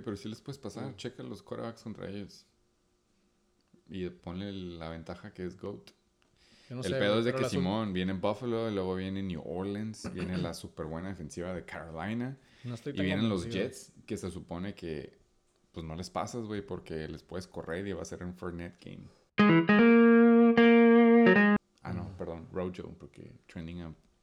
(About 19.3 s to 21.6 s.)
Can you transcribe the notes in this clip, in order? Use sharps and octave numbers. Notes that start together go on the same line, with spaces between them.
G#3
E3
G#3
A#3
A#3
F#3
G#3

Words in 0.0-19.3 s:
Pero sí les puedes pasar. Checa los quarterbacks contra ellos. Y ponle la ventaja que es GOAT. No el sé, pedo es de que Simón viene en Buffalo, y luego viene New Orleans, viene la super buena defensiva de Carolina. No estoy Y vienen los. Jets, que se supone que pues no les pasas, güey, porque les puedes correr y va a ser un Fournette game.